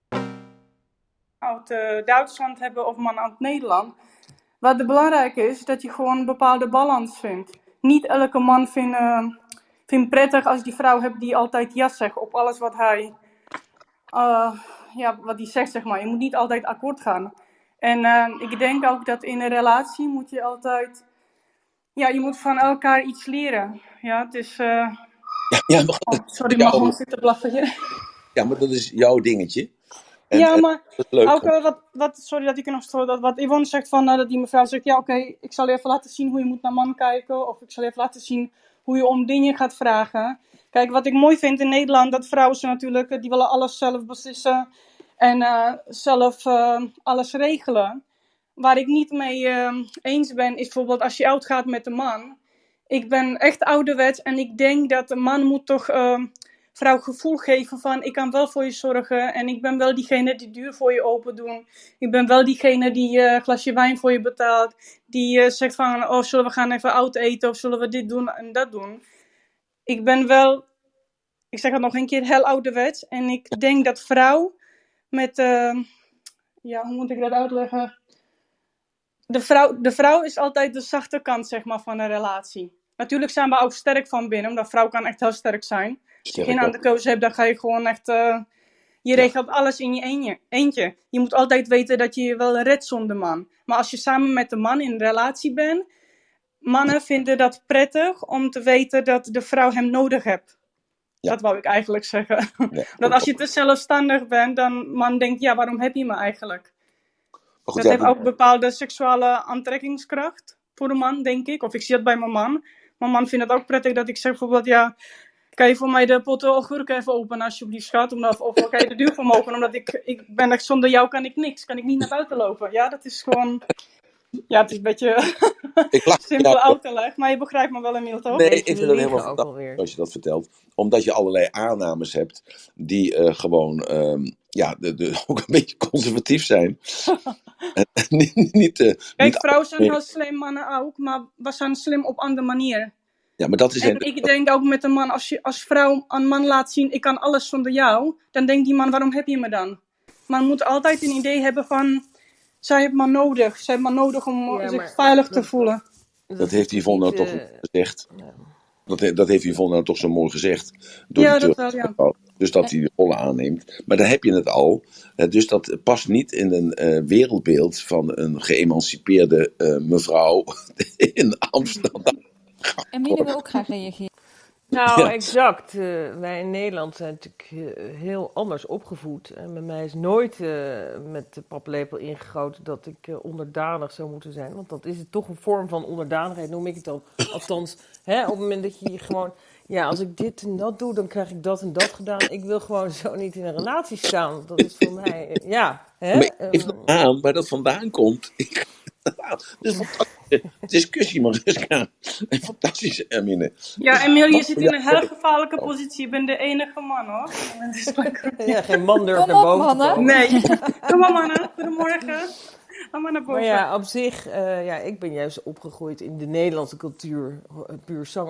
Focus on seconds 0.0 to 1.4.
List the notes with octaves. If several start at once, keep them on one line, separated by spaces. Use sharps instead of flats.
B2 G3 C4 A#4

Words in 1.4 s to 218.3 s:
uit Duitsland hebben of een man uit Nederland. Wat belangrijk is, dat je gewoon een bepaalde balans vindt. Niet elke man vindt, vindt prettig als die vrouw hebt die altijd ja zegt op alles wat hij, ja, wat hij zegt, zeg maar. Je moet niet altijd akkoord gaan. En eh, ik denk ook dat in een relatie moet je altijd ja, je moet van elkaar iets leren. Ja, het is... eh, Ja, ja, maar, oh, sorry, mijn jou- hond zit te blaffen hier. ja, maar dat is jouw dingetje. En, ja, maar leuk. ook eh, wat, wat, sorry dat ik er nog stoor, dat wat Yvonne zegt van, eh, dat die mevrouw zegt, ja oké, ik zal even laten zien hoe je moet naar man kijken, of ik zal even laten zien hoe je om dingen gaat vragen. Kijk, wat ik mooi vind in Nederland, dat vrouwen ze natuurlijk, eh, die willen alles zelf beslissen en eh, zelf eh, alles regelen. Waar ik niet mee eens ben, is bijvoorbeeld als je uitgaat met een man. Ik ben echt ouderwets en ik denk dat een man moet toch vrouw gevoel geven van ik kan wel voor je zorgen en ik ben wel diegene die duur voor je open doen. Ik ben wel diegene die een glasje wijn voor je betaalt. Die zegt van oh zullen we gaan even oud eten of zullen we dit doen en dat doen. Ik ben wel, ik zeg het nog een keer, heel ouderwets. En ik denk dat vrouw met, eh, ja hoe moet ik dat uitleggen? De vrouw, de vrouw is altijd de zachte kant zeg maar, van een relatie. Natuurlijk zijn we ook sterk van binnen, omdat vrouw kan echt heel sterk zijn. Als je geen andere keuze hebt, dan ga je gewoon echt. eh, je regelt alles in je eentje, eentje. Je moet altijd weten dat je je wel redt zonder man. Maar als je samen met een man in een relatie bent, mannen vinden dat prettig om te weten dat de vrouw hem nodig hebt. Ja. Dat wou ik eigenlijk zeggen. Ja, Dat als je te zelfstandig bent, dan man denkt, ja, waarom heb je me eigenlijk? Goed, Dat ja, heeft ook bepaalde seksuele aantrekkingskracht voor een man, denk ik. Of ik zie het bij mijn man. Mijn man vindt het ook prettig dat ik zeg bijvoorbeeld, ja, kan je voor mij de potten augurken even openen alsjeblieft, schat? Omdat, of kan je de deur voor me openen? Omdat ik, ik ben echt, zonder jou kan ik niks. Kan ik niet naar buiten lopen. Ja, dat is gewoon, ja, het is een beetje ik lach simpel ja, leggen. Maar je begrijpt me wel, Emiel, toch? Nee, ik vind het helemaal ook fantastisch als je dat vertelt. Omdat je allerlei aannames hebt die eh, gewoon ehm, ja, de, de, ook een beetje conservatief zijn. niet, niet, eh, Kijk, niet vrouwen zijn heel slim, mannen ook. Maar we zijn slim op andere manier. Ja, maar dat is En ik denk ook met een man, als je als vrouw een man laat zien, ik kan alles zonder jou, dan denkt die man, waarom heb je me dan? Man moet altijd een idee hebben van, zij heeft me nodig. Zij heeft me nodig om Ja, zich maar veilig te dat- voelen. Dat heeft Yvonne nou toch eh, gezegd. Dat, dat heeft Yvonne nou toch zo mooi gezegd. Door Ja, dat wel, ja. Dus dat hij de rollen aanneemt. Maar dan heb je het al. Eh, Dus dat past niet in een eh, wereldbeeld van een geëmancipeerde eh, mevrouw in Amsterdam. Emine wil ook graag reageren. Nou, Ja. exact. Eh, wij in Nederland zijn natuurlijk eh, heel anders opgevoed. En bij mij is nooit eh, met de paplepel ingegoten dat ik onderdanig zou moeten zijn. Want dat is het toch een vorm van onderdanigheid, noem ik het dan. Althans, hè, op het moment dat je gewoon... Ja, als ik dit en dat doe, dan krijg ik dat en dat gedaan. Ik wil gewoon zo niet in een relatie staan. Dat is voor mij... ja, hè? Maar ik eh, nog aan waar dat vandaan komt. Ik, het is discussie, Mariska. Een fantastische Emine. Ja, Emil, je zit in een heel gevaarlijke positie. Je bent de enige man, hoor. ja, geen man durft naar op, boven te mannen. komen. Nee. Kom maar, mannen. Goedemorgen. Maar naar boven. Maar ja, op zich, eh, ja, ik ben juist opgegroeid in de Nederlandse cultuur. eh, Puur zang,